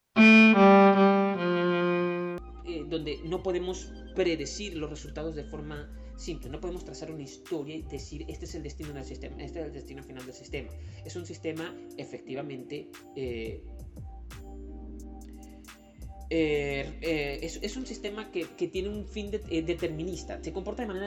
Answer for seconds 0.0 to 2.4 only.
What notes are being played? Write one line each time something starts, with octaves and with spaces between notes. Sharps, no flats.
A3
G3
G3
F3